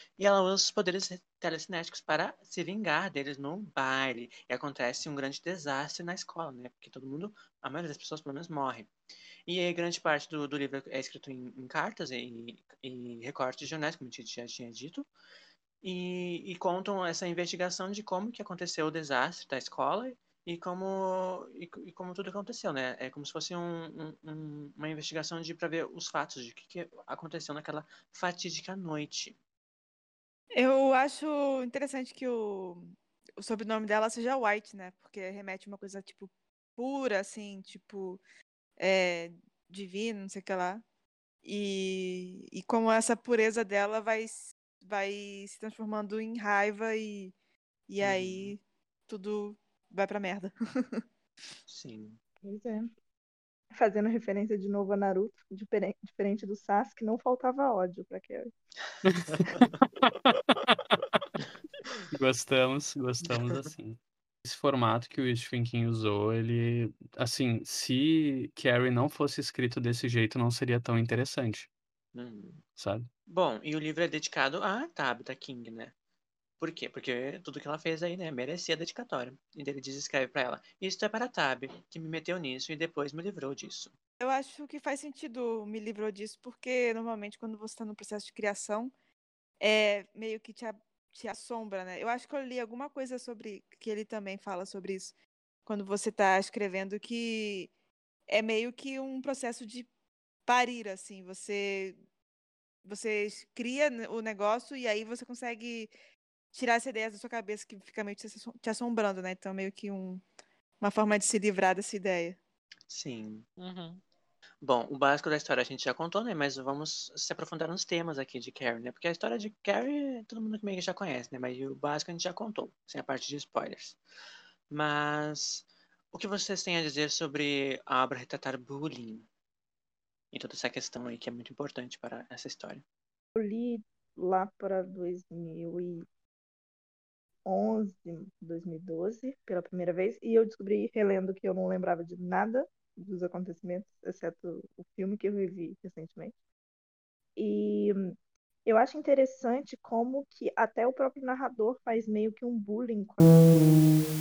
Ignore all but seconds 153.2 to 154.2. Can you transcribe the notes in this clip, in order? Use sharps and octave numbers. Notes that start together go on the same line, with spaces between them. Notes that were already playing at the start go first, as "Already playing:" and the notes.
Already playing: E3
D#3